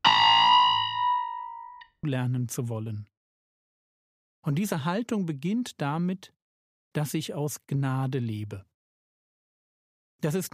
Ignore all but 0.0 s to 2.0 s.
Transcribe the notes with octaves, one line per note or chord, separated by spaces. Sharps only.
A#5 B5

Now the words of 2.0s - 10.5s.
lernen zu wollen. Und diese Haltung beginnt damit, dass ich aus Gnade lebe. Das ist